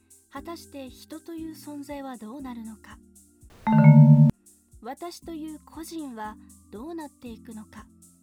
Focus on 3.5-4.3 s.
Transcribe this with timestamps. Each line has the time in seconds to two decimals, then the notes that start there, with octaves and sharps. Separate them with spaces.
3.67 A3
3.73 D#3
3.78 D3
3.84 A#3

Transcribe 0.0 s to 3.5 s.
果たして人という存在はどうなるのか